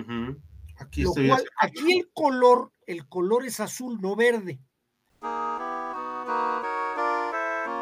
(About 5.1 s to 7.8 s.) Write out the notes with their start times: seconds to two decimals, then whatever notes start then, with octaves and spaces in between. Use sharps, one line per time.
5.23 A#3 D#4 G#4
5.57 B3 E4 G4
5.92 B3 D#4 F#4
6.26 A#3 D#4 F#4 B4
6.62 D#4 F#4 A#4 C#5
6.96 D4 F4 A#4 D5
7.31 E4 A4 C5 E5
7.65 A#3 C#4 F4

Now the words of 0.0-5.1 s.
Aquí, aquí el color, el color es azul, no verde.